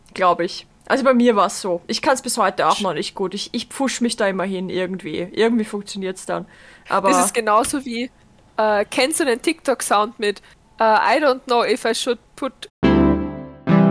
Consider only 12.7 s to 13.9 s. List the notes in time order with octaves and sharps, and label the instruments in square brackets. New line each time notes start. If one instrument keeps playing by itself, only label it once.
[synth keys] D2 D3 G3 C4 E4
C3 E3 G3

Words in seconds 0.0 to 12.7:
glaube ich. Also bei mir war es so. Ich kann es bis heute auch noch nicht gut. Ich, ich push mich da immer hin irgendwie. Irgendwie funktioniert es dann. Aber Das ist genauso wie, äh, kennst du den TikTok-Sound mit äh, I don't know if I should put